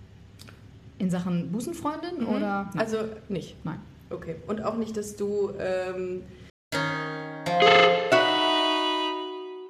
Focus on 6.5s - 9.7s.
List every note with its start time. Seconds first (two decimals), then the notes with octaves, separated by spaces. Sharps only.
6.72 D#3 C#4 D#4
7.46 F3
7.62 G#4 A4
8.12 D#4 F#4 E5 B5